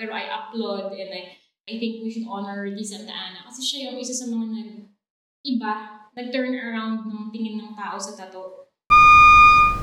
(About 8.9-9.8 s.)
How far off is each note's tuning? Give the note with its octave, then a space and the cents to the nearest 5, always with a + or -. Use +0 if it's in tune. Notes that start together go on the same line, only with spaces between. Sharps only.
D#6 -35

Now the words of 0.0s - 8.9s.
Pero I upload and I, I think we should honor Ricky Santa Ana kasi siya yung isa sa mga nag iba, nag-turn around ng tingin ng tao sa tato